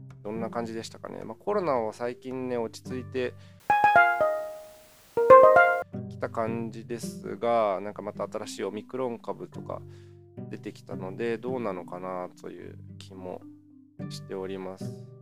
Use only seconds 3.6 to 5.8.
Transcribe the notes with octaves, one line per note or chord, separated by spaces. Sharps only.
G#5
G#5
F5
D#5
A#4
C5
D#5
F5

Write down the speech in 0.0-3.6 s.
どんな感じでしたかね、まあ、コロナは最近ね落ち着いて